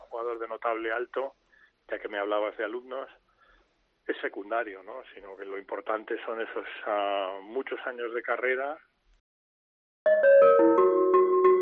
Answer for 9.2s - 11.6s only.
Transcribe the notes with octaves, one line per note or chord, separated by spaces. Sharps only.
D#5
C#5
A#4
E4
F#4
F#4
F#4